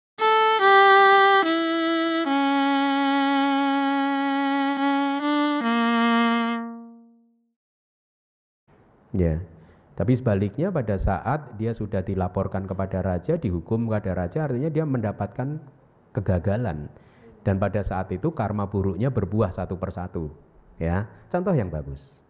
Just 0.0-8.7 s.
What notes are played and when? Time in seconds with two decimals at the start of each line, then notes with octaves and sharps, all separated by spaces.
0.20 A4
0.62 G4
1.45 E4
2.29 C#4
4.79 C#4
5.22 D4
5.63 A#3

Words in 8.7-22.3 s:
Ya. Tapi sebaliknya pada saat dia sudah dilaporkan kepada raja, dihukum kepada raja artinya dia mendapatkan kegagalan. Dan pada saat itu karma buruknya berbuah satu persatu. Ya, contoh yang bagus.